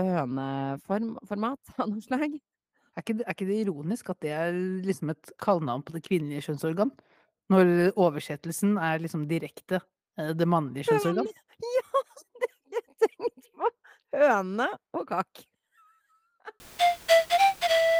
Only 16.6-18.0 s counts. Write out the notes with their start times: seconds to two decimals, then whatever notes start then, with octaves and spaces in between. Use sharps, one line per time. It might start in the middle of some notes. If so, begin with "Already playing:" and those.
16.80 F5
17.09 E5
17.31 F5
17.39 G5
17.62 F5
17.69 E5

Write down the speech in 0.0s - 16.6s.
høneformat av noe slag. Er ikke, det- er ikke det ironisk at det er liksom et kallenavn på det kvinnelige kjønnsorgan? Når oversettelsen er liksom direkte eh, det mannlige kjønnsorgan? Ja, det jeg tenkt på! Høne og kakk.